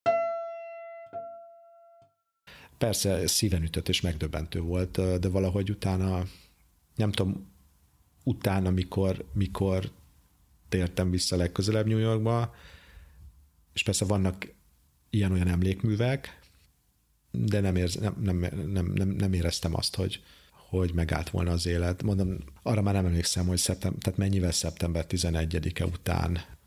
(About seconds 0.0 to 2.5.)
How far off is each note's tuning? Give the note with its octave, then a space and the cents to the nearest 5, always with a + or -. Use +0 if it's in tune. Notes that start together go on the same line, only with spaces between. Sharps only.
E5 +30
E5 +45